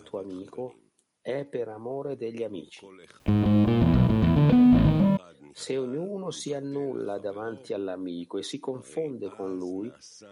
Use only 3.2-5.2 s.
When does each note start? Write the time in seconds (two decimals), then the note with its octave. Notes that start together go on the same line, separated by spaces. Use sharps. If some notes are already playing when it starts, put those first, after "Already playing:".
3.28 G#2
3.46 G#2
3.67 A#2
3.82 E2
3.94 B1
4.09 A2
4.22 E2
4.36 D3
4.52 B3
4.72 A1
4.85 D#3
4.99 G3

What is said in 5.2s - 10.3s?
Se ognuno si annulla davanti all'amico e si confonde con lui,